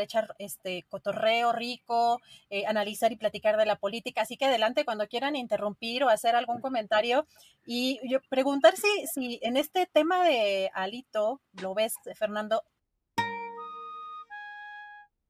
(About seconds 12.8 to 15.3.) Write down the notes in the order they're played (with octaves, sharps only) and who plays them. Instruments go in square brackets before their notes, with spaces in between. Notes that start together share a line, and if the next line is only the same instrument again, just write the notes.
[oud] A#4 [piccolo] D7
[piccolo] D#6
G#5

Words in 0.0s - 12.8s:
echar este cotorreo rico, eh, analizar y platicar de la política. Así que adelante cuando quieran interrumpir o hacer algún comentario. Y yo preguntar si, si en este tema de Alito, lo ves, Fernando,